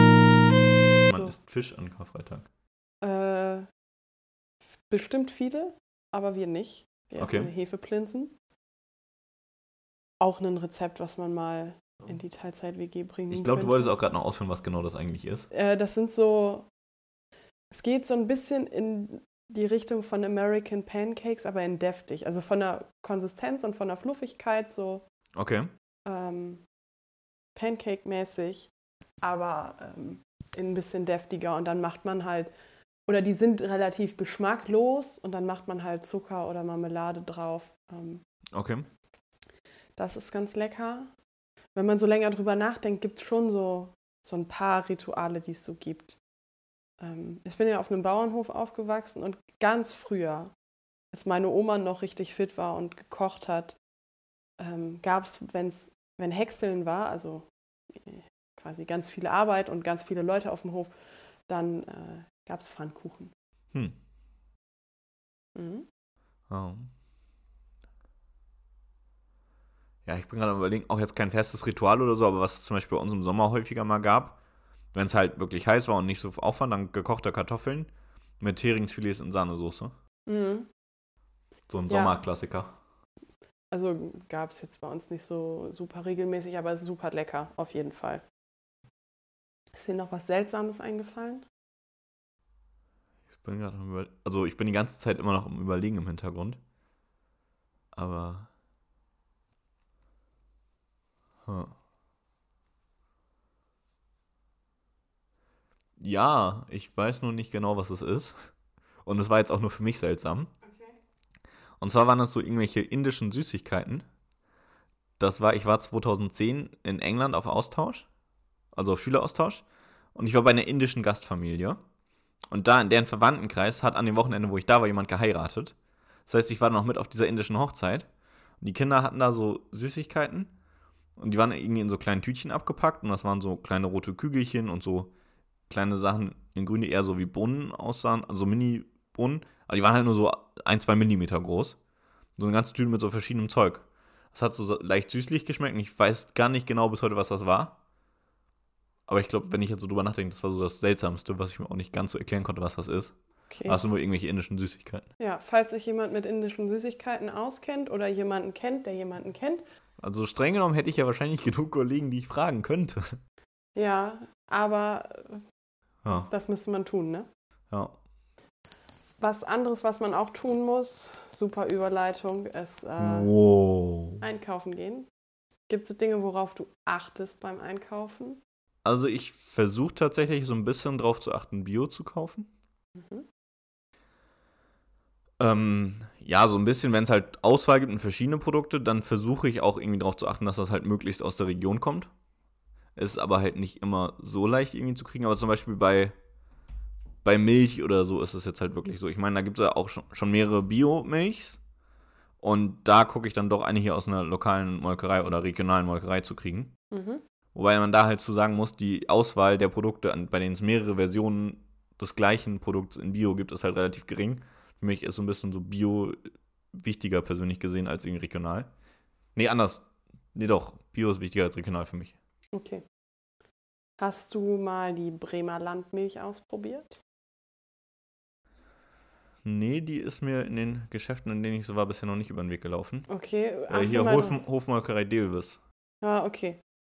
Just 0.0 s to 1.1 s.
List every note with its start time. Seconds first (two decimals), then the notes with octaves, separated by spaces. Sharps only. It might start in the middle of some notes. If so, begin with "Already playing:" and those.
Already playing: A#2 F3 A#3 D#4 A#4
0.52 C5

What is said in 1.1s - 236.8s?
man so- isst Fisch an Karfreitag. Äh, bestimmt viele, aber wir nicht. Wir Okay. essen Hefeplinsen. Auch ein Rezept, was man mal in die Teilzeit-WG bringen Ich glaube, du wolltest auch gerade noch ausführen, was genau das eigentlich ist. Äh, das sind so. Es geht so ein bisschen in die Richtung von American Pancakes, aber in deftig. Also von der Konsistenz und von der Fluffigkeit so Okay. ähm, Pancake-mäßig, aber ähm, in ein bisschen deftiger. Und dann macht man halt, oder die sind relativ geschmacklos und dann macht man halt Zucker oder Marmelade drauf. Ähm, Okay. das ist ganz lecker. Wenn man so länger drüber nachdenkt, gibt es schon so, so ein paar Rituale, die es so gibt. Ähm, ich bin ja auf einem Bauernhof aufgewachsen und ganz früher, als meine Oma noch richtig fit war und gekocht hat, ähm, gab es, wenn Häckseln war, also äh, quasi ganz viel Arbeit und ganz viele Leute auf dem Hof, dann äh, gab es Pfannkuchen. Hm. Mhm. Oh. Ja, ich bin gerade überlegen, auch jetzt kein festes Ritual oder so, aber was es zum Beispiel bei uns im Sommer häufiger mal gab, wenn es halt wirklich heiß war und nicht so Aufwand, dann gekochte Kartoffeln mit Heringsfilets in Sahnesoße. Mhm. So ein ja. Sommerklassiker. Also gab es jetzt bei uns nicht so super regelmäßig, aber super lecker, auf jeden Fall. Ist dir noch was Seltsames eingefallen? Ich bin gerade also ich bin die ganze Zeit immer noch im Überlegen im Hintergrund. Aber. Huh. Ja, ich weiß nur nicht genau, was es ist. Und es war jetzt auch nur für mich seltsam. Okay. Und zwar waren das so irgendwelche indischen Süßigkeiten. Das war, ich war 2010 in England auf Austausch, also auf Schüleraustausch. Und ich war bei einer indischen Gastfamilie. Und da in deren Verwandtenkreis hat an dem Wochenende, wo ich da war, jemand geheiratet. Das heißt, ich war noch mit auf dieser indischen Hochzeit. Und die Kinder hatten da so Süßigkeiten. Und die waren irgendwie in so kleinen Tütchen abgepackt. Und das waren so kleine rote Kügelchen und so kleine Sachen in grün, die eher so wie Bohnen aussahen, also Mini-Bohnen, aber die waren halt nur so ein, zwei Millimeter groß. So eine ganze Tüte mit so verschiedenem Zeug. Das hat so leicht süßlich geschmeckt und ich weiß gar nicht genau bis heute, was das war. Aber ich glaube, wenn ich jetzt so drüber nachdenke, das war so das Seltsamste, was ich mir auch nicht ganz so erklären konnte, was das ist. Okay. Hast du nur irgendwelche indischen Süßigkeiten? Ja, falls sich jemand mit indischen Süßigkeiten auskennt oder jemanden kennt, der jemanden kennt. Also streng genommen hätte ich ja wahrscheinlich genug Kollegen, die ich fragen könnte. Ja, aber ja. Das müsste man tun, ne? Ja. Was anderes, was man auch tun muss, super Überleitung, ist äh, wow. einkaufen gehen. Gibt es so Dinge, worauf du achtest beim Einkaufen? Also ich versuche tatsächlich so ein bisschen drauf zu achten, Bio zu kaufen. Mhm. Ähm, ja, so ein bisschen, wenn es halt Auswahl gibt und verschiedene Produkte, dann versuche ich auch irgendwie darauf zu achten, dass das halt möglichst aus der Region kommt. Ist aber halt nicht immer so leicht irgendwie zu kriegen. Aber zum Beispiel bei, bei Milch oder so ist es jetzt halt wirklich so. Ich meine, da gibt es ja auch schon, schon mehrere Bio-Milchs. Und da gucke ich dann doch eine hier aus einer lokalen Molkerei oder regionalen Molkerei zu kriegen. Mhm. Wobei man da halt zu sagen muss, die Auswahl der Produkte, bei denen es mehrere Versionen des gleichen Produkts in Bio gibt, ist halt relativ gering. Für mich ist so ein bisschen so Bio wichtiger persönlich gesehen als irgendwie regional. Nee, anders. Nee, doch. Bio ist wichtiger als regional für mich. Okay. Hast du mal die Bremer Landmilch ausprobiert? Nee, die ist mir in den Geschäften, in denen ich so war, bisher noch nicht über den Weg gelaufen. Okay. Äh, hier Hof, Hofmolkerei Delvis. Ah, okay.